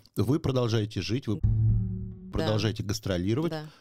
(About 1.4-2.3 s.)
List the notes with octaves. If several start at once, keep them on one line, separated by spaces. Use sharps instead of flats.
A2
F#3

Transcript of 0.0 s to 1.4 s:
Вы продолжаете жить, вы Да.